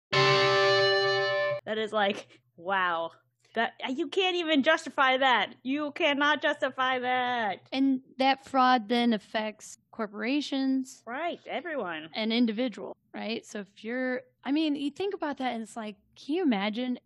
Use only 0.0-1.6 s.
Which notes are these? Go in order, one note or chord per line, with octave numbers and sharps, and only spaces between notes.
G4 D5 C6